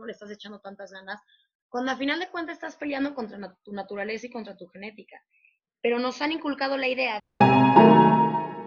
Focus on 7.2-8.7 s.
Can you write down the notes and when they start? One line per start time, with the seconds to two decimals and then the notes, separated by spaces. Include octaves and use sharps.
7.40 C3 G#5 A#5
7.76 D#3 F#3 A3 G#5 A#5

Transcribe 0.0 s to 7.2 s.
no le estás echando tantas ganas, cuando a final de cuentas estás peleando contra tu naturaleza y contra tu genética. Pero nos han inculcado la idea